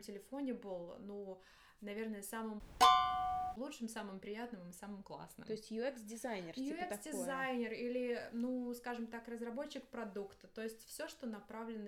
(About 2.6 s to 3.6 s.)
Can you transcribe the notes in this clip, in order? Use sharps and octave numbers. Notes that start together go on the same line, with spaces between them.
F#5 C6 D6